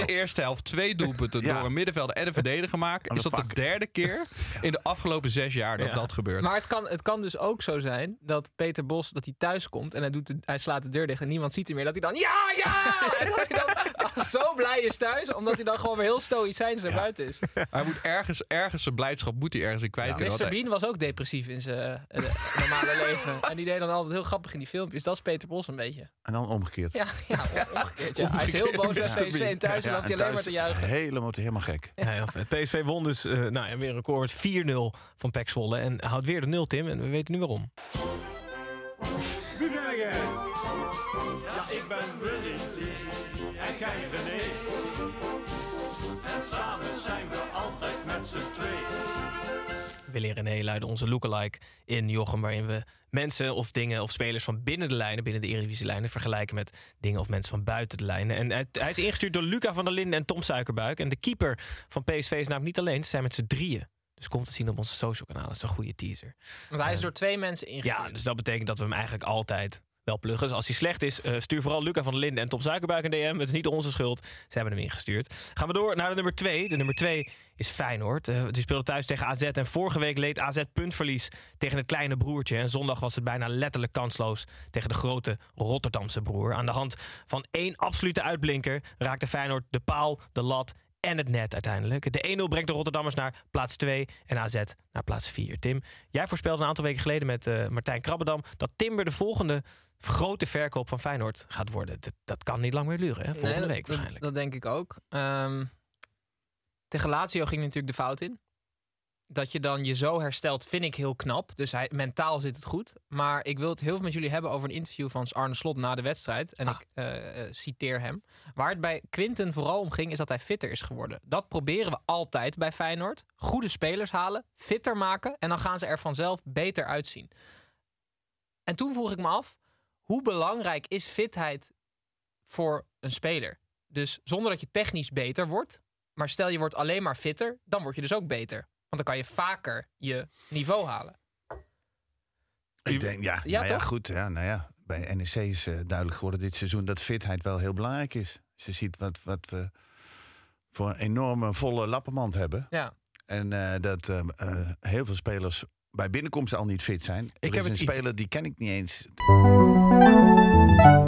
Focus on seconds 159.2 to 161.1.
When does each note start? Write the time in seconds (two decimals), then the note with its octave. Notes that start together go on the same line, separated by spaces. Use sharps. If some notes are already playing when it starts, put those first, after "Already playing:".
Already playing: B5
159.28 G2
159.44 B3
159.59 F#3
159.75 F#3
159.91 B3
160.01 G5
160.05 A3 A5
160.22 F#3
160.37 A3 A5
160.53 E2
160.69 G2 A5
160.79 E5
160.84 D3 F#5